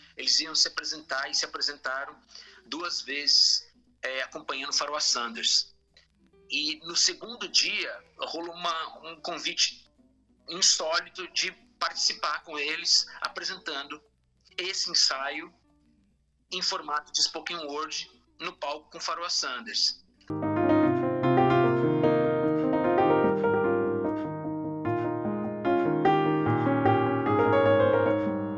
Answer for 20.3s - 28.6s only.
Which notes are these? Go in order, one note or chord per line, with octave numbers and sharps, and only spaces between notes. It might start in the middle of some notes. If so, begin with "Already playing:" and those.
Already playing: G#2 D#3 G4
G#2 D#4
F4
C#4
D#4
C3 F4
C4
C3 F4
G4
C3
F4
A#3
D#3
A#3 D#4
A#3
D#3
C4
D#4
C4 F4
G4
D#3
A#4
G3 A#4
G#2 A#4
G4
C#4 F4
G#2
D#4
D#3
D#4
D#3
A#2 F4
D#4
G#3
G#3
C#4 F4
D#3
D#3 G4
D#3
A#2
C#4
A#2 G4
C#4
G#2 G#4
A#4
G#2
C#5
G#2 C#5
C5
G#2
A#4
G#2 C#5
G3